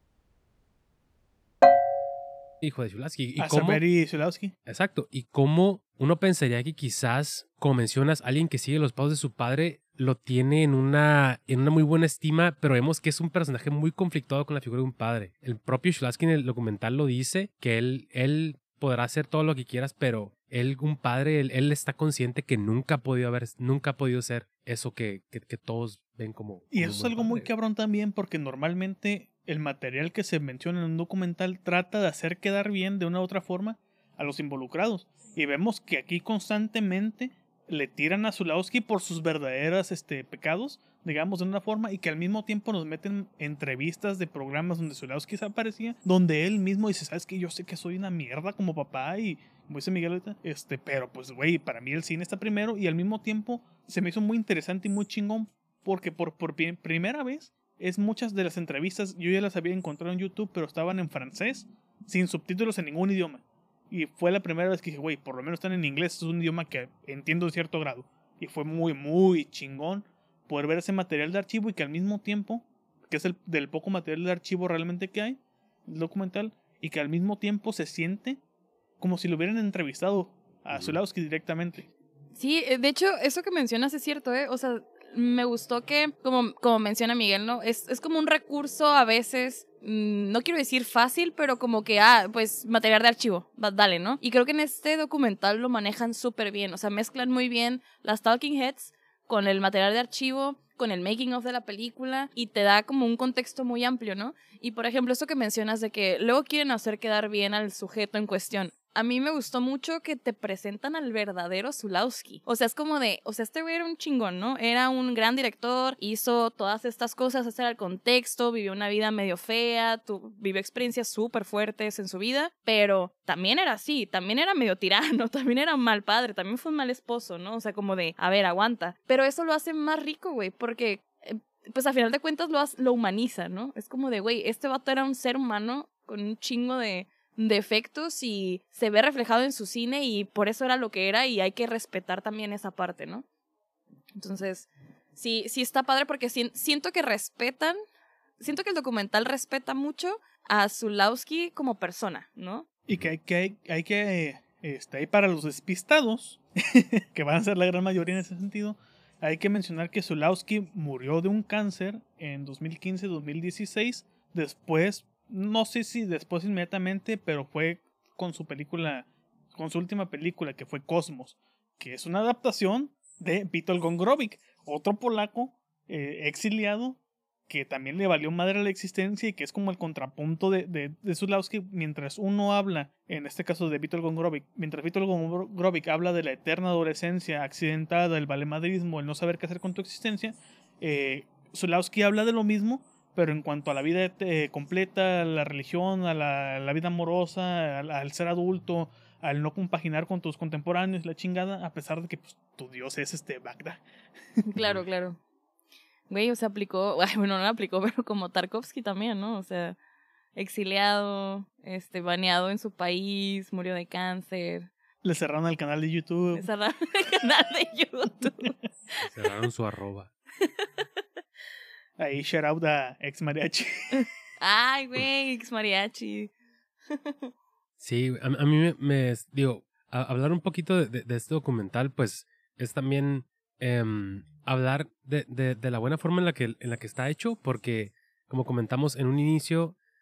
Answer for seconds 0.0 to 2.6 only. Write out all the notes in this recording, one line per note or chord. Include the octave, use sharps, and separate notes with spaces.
C#5 F5 F#5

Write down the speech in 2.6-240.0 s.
hijo de Shulaski. Y a cómo, Exacto. Y cómo uno pensaría que quizás, como mencionas, alguien que sigue los pasos de su padre lo tiene en una, en una muy buena estima, pero vemos que es un personaje muy conflictuado con la figura de un padre. El propio Shulaski en el documental lo dice, que él, él podrá hacer todo lo que quieras, pero él, un padre, él, está consciente que nunca ha podido haber, nunca ha podido ser eso que, que, todos ven como. Y eso es algo muy cabrón también, porque normalmente el material que se menciona en un documental trata de hacer quedar bien de una u otra forma a los involucrados. Y vemos que aquí constantemente le tiran a Zulawski por sus verdaderos este, pecados, digamos de una forma, y que al mismo tiempo nos meten entrevistas de programas donde Zulawski se aparecía, donde él mismo dice, sabes que yo sé que soy una mierda como papá y como dice Miguel este, pero pues güey, para mí el cine está primero y al mismo tiempo se me hizo muy interesante y muy chingón porque por, por primera vez es muchas de las entrevistas, yo ya las había encontrado en YouTube, pero estaban en francés, sin subtítulos en ningún idioma. Y fue la primera vez que dije, güey, por lo menos están en inglés, es un idioma que entiendo en cierto grado. Y fue muy, muy chingón poder ver ese material de archivo y que al mismo tiempo, que es el del poco material de archivo realmente que hay, el documental, y que al mismo tiempo se siente como si lo hubieran entrevistado a Zulawski directamente. Sí, eh, de hecho, eso que mencionas es cierto, ¿eh? O sea, me gustó que, como, como menciona Miguel, ¿no? Es, es como un recurso a veces no quiero decir fácil, pero como que, ah, pues material de archivo, dale, ¿no? Y creo que en este documental lo manejan súper bien, o sea, mezclan muy bien las talking heads con el material de archivo, con el making of de la película y te da como un contexto muy amplio, ¿no? Y por ejemplo, esto que mencionas de que luego quieren hacer quedar bien al sujeto en cuestión a mí me gustó mucho que te presentan al verdadero Zulawski. O sea, es como de, o sea, este güey era un chingón, ¿no? Era un gran director, hizo todas estas cosas, era el contexto, vivió una vida medio fea, tu, vivió experiencias súper fuertes en su vida, pero también era así, también era medio tirano, también era un mal padre, también fue un mal esposo, ¿no? O sea, como de, a ver, aguanta. Pero eso lo hace más rico, güey, porque eh, pues a final de cuentas lo, lo humaniza, ¿no? Es como de, güey, este vato era un ser humano con un chingo de defectos y se ve reflejado en su cine y por eso era lo que era y hay que respetar también esa parte, ¿no? Entonces, sí, sí está padre porque siento que respetan, siento que el documental respeta mucho a Zulawski como persona, ¿no? Y que hay que, hay, que, este, hay para los despistados, que van a ser la gran mayoría en ese sentido, hay que mencionar que Zulawski murió de un cáncer en 2015-2016, después no sé si después inmediatamente, pero fue con su película, con su última película que fue Cosmos, que es una adaptación de Vítor Gongrovik, otro polaco eh, exiliado que también le valió madre la existencia y que es como el contrapunto de, de, mientras uno habla, en este caso de Vítor Gongrovik, mientras Vítor Gongrovik habla de la eterna adolescencia accidentada, el valemadrismo, el no saber qué hacer con tu existencia, eh, habla de lo mismo, pero en cuanto a la vida eh, completa, la religión, a la, vida amorosa, al, ser adulto, al no compaginar con tus contemporáneos, la chingada, a pesar de que pues, tu dios es este Bagdad. Claro, claro. Güey, o sea, aplicó, bueno, no lo aplicó, pero como Tarkovsky también, ¿no? O sea, exiliado, este, baneado en su país, murió de cáncer. Le cerraron el canal de YouTube. Le cerraron el canal de YouTube. cerraron su arroba. Ahí shout out a ex mariachi. Ay, güey, ex mariachi. sí, a, mí me, digo, hablar un poquito de, de, este documental, pues es también em, hablar de, de, la buena forma en la, que, en la que está hecho, porque como comentamos en un inicio,